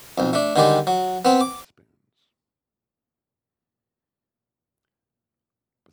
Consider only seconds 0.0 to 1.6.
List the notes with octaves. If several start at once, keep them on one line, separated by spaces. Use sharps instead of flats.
B1 F2
A3 D4
D3 D#3 G3 G#3 D5
F#3
B3 C4
D6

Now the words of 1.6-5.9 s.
spoons. But